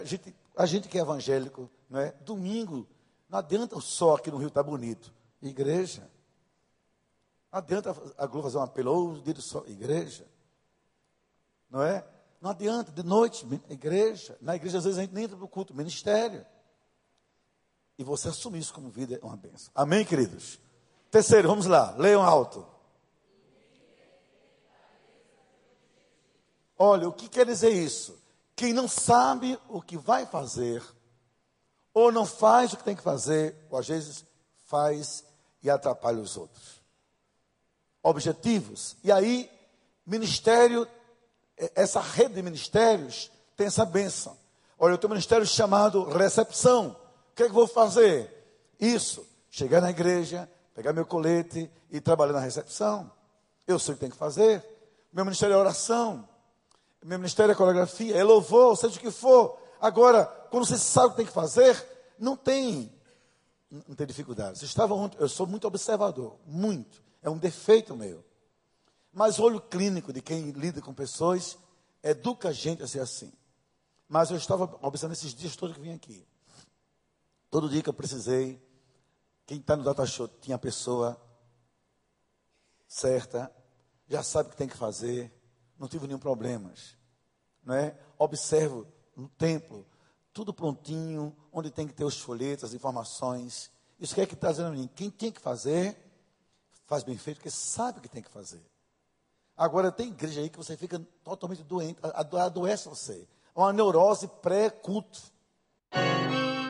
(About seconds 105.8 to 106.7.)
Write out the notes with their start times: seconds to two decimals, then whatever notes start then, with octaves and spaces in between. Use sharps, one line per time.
105.93 C3 D#3 F3 F#4 C#5 F#6
106.28 C4 C#6 E6 G6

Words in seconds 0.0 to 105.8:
a, gente, a gente que é evangélico, não é? domingo, não adianta o sol aqui no Rio estar tá bonito. Igreja. Adianta a Globo fazer um apelo, dia sol, igreja. Não é? Não adianta, de noite, igreja. Na igreja, às vezes, a gente nem entra para o culto, ministério. E você assumir isso como vida é uma benção. Amém, queridos? Terceiro, vamos lá, leiam alto. Olha, o que quer dizer isso? Quem não sabe o que vai fazer, ou não faz o que tem que fazer, ou às vezes faz e atrapalha os outros. Objetivos. E aí, ministério é, essa rede de ministérios tem essa benção. Olha, eu tenho um ministério chamado recepção. O que é que eu vou fazer? Isso, chegar na igreja, pegar meu colete e trabalhar na recepção. Eu sei o que tem que fazer. Meu ministério é oração. Meu ministério é coreografia, é louvor, seja o que for. Agora, quando você sabe o que tem que fazer, não tem, não tem dificuldade. Você estava ontem, eu sou muito observador, muito. É um defeito meu. Mas o olho clínico de quem lida com pessoas educa a gente a ser assim. Mas eu estava observando esses dias todos que vim aqui. Todo dia que eu precisei, quem está no data show tinha a pessoa certa, já sabe o que tem que fazer, não tive nenhum problema. Não é? Observo no templo, tudo prontinho, onde tem que ter os folhetos, as informações. Isso que é que está dizendo a mim? Quem tem que fazer, faz bem feito, porque sabe o que tem que fazer. Agora, tem igreja aí que você fica totalmente doente, adoece você. Uma neurose pré-culto.